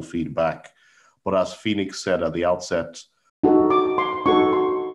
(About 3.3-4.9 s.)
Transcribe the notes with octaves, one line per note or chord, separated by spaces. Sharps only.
D#4 F#4 A4
D6
C6
D#4 F#4 A4 C#6
C6